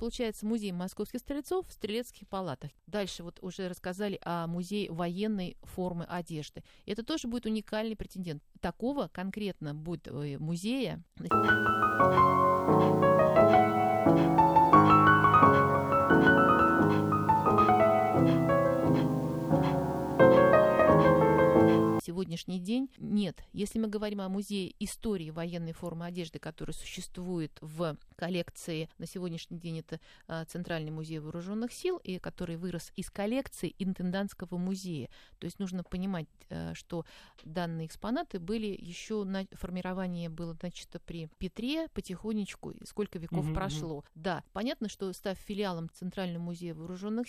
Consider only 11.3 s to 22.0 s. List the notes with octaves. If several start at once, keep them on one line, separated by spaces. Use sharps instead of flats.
A2 G#3 E6
F#6
E6
D#6
F#2 C#3 F#3 C#6
C6
G#2 D#3 F#3 A3
C#5
D#5
A2 G#3 E5
F#5
C#2 C#3 E3
A5
A5
G#2 D#3 G#3 C#6
E6
F#6
C#6
D#6
F#2 C#3 G#3 C#6
C#6
E6
E2 C#3 F#3 A3 F#6
F#6
E6
D#6
E6
G#2 D#3 G#3
D#6
A5
A2 G#3 D#6
D#6
F#5
E5
E2 C3 E3
C#5
C5
E2 C3 D#3 G#3
D#2 C#3 F#3
C2 C3 F#3 A3 C5
C#5
D#5
D#5
E2 D#3 G#3 C#5
C5
A4
C5
A2 E3 A3